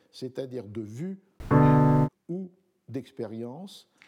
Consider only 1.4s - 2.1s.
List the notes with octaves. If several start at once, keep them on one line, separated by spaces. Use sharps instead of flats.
B2 D3